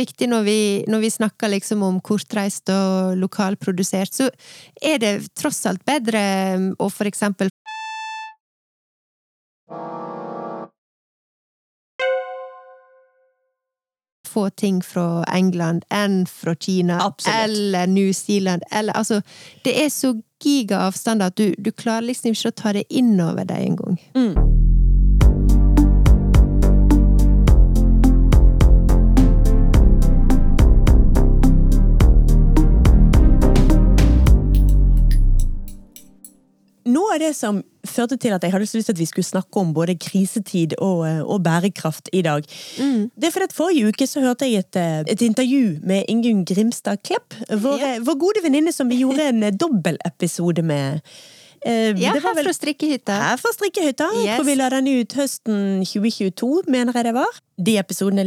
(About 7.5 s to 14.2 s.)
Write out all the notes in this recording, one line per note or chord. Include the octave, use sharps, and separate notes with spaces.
A5
D#3 E3 F#3 A3 A#3
C5 F#5